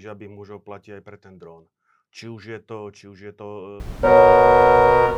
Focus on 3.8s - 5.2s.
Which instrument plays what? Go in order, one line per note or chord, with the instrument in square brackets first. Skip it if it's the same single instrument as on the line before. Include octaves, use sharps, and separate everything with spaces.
[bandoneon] B2 B3 A#4 [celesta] C#5